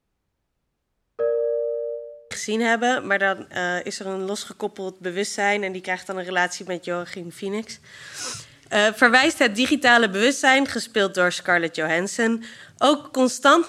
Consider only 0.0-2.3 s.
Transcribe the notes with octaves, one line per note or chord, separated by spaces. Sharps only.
A#4 D5